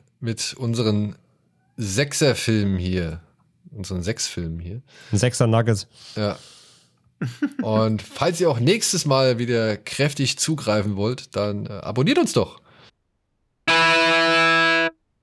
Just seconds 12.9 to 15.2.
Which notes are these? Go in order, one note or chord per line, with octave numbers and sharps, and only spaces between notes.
E4 B4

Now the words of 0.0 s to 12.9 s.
mit unseren Sechser-Filmen hier. Unseren Sechs-Filmen hier. Ein Sechser Nugget. Ja. Und falls ihr auch nächstes Mal wieder kräftig zugreifen wollt, dann äh, abonniert uns doch.